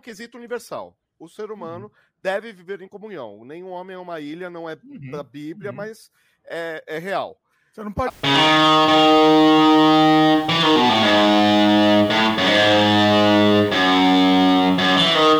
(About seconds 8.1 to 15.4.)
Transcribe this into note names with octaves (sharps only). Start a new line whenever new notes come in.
C#3
D#3
D#3
E3
D#3
B2
A2
G#2
A2
F#2
G#2
F#2
F#2
E3
D#3